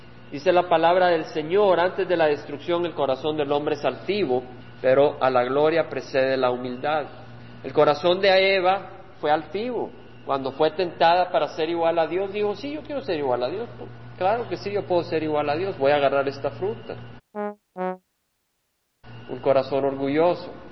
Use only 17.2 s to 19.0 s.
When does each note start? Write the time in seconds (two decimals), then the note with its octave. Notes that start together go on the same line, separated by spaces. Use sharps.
17.35 G#3
17.78 F#3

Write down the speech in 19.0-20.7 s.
Un corazón orgulloso,